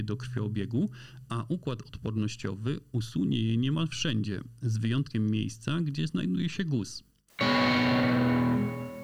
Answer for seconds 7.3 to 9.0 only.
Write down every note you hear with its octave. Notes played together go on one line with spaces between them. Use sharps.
B2 G#3 B3 C#5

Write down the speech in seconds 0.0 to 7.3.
do krwiobiegu, a układ odpornościowy usunie je niemal wszędzie, z wyjątkiem miejsca, gdzie znajduje się guz